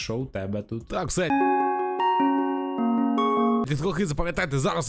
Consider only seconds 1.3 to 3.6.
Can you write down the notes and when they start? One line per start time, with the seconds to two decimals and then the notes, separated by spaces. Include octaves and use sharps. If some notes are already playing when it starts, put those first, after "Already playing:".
Already playing: C#4 G#5
1.41 F#4
1.60 F#4
1.79 F#4
1.99 F#4 A#5
2.20 C#4
2.38 F#4
2.58 C#4
2.78 A#3
2.98 C#4
3.17 G#4 C#6
3.37 A#3